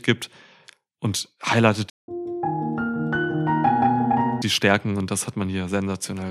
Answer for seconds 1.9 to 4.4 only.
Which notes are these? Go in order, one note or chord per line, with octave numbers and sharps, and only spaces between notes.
F4
F4
D#3 G#5
A#3
A#3 F6
D#3
F4 F#6
D#3
A#3 A#5
B2 G#5
B2 G#5
A#3
G#5
B2 A#5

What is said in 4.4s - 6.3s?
die Stärken und das hat man hier sensationell